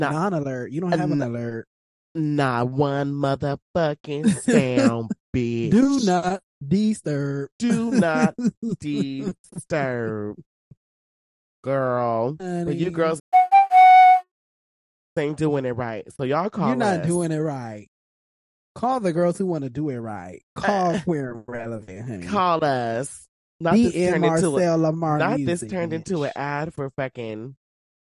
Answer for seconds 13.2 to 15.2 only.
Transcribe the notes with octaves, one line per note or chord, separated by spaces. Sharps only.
F#5
G5
F#5